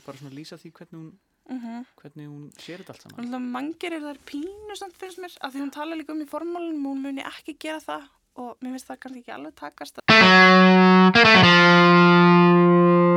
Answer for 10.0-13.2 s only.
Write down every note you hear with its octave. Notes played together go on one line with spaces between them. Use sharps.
A3
F#3
A#3
A3
F#3
F3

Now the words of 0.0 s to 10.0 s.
bara svona að lýsa því hvernig hún mm hvernig hún sér þetta allt saman. Að mangir er þar pínu samt finnst mér af því hún tala líka um í formálunum hún muni ekki gera það. Og mér finnst það kannski ekki alveg takast